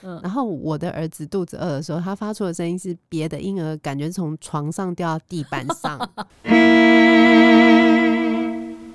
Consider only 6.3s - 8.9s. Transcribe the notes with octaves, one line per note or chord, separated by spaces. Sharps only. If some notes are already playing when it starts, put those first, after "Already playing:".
A#3 E4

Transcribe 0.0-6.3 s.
嗯、然后我的儿子肚子饿的时候，他发出的声音是别的婴儿感觉从床上掉到地板上